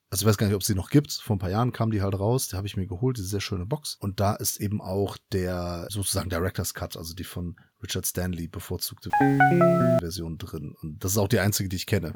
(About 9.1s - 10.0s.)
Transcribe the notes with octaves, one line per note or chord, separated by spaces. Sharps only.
G#5
C#3 G5
F#5
F3
E5
B2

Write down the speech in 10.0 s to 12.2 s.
Version drin. Und das ist auch die einzige, die ich kenne.